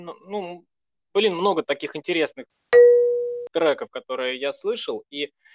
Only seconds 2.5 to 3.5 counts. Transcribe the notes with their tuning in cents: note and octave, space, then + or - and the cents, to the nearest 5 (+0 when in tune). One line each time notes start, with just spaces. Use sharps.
B4 -40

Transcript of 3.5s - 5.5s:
треков, которые я слышал, и